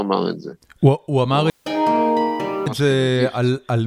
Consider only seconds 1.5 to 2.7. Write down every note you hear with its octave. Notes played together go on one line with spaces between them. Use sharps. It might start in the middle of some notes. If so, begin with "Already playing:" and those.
D#4 G#4 G5 G#5
A#3
B5
G3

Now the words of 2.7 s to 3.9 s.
את זה על, על